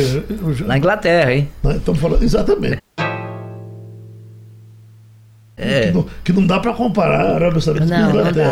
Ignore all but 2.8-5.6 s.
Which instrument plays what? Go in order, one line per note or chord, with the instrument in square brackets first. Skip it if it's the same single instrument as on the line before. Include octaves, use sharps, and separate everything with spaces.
[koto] A2 F3 G4 C#5 D#5 E5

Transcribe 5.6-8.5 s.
É. Que, não, que não dá para comparar a Arábia Saudita Não, com a não Inglaterra.